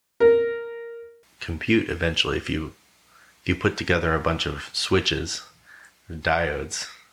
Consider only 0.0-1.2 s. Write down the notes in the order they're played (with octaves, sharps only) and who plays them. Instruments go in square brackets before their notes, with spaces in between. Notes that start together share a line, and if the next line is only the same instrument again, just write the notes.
[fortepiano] A#4